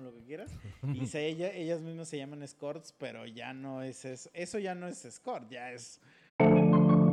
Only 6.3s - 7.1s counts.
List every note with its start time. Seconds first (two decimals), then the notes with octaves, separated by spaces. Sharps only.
6.40 D3 F3 A3 D4 F#5
6.56 G#5
6.73 C6
6.89 C#6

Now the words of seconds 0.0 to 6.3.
lo que quieras. Y se, ella, ellas mismas se llaman escorts, pero ya no es eso. Eso ya no es escort, ya es